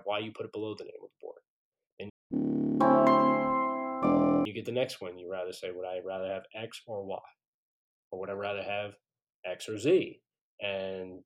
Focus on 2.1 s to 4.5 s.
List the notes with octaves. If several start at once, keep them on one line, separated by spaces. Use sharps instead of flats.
D1
C4 C#4 E4
C6
E1 D5